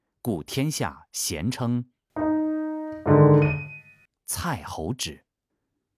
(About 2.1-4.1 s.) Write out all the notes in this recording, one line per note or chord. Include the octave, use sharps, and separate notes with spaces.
D#4
G#2 D3 D#3
D#7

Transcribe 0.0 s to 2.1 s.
故天下咸称